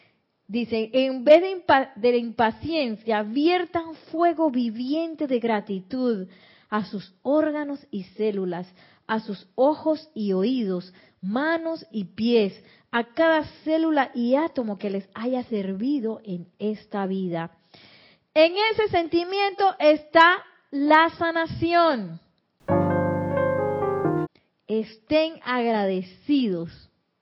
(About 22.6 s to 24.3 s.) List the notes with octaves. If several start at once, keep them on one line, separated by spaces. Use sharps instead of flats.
G1 G2 F3 C#5
C5
C#5
C5
G#4
G4
D#3 F4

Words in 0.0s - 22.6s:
dice, en vez de, de la impaciencia, viertan fuego viviente de gratitud a sus órganos y células, a sus ojos y oídos, manos y pies, a cada célula y átomo que les haya servido en esta vida. En ese sentimiento está la sanación.